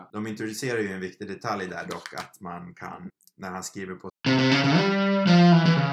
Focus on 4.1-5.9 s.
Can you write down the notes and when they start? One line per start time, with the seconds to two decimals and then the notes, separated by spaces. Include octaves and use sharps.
4.26 C3
4.39 C3
4.51 C#3
4.64 C#3
4.77 G3
5.27 F3
5.52 E3
5.66 E3
5.76 C#3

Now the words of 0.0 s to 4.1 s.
Mm. De introducerar ju en viktig detalj där dock att man kan, när han skriver på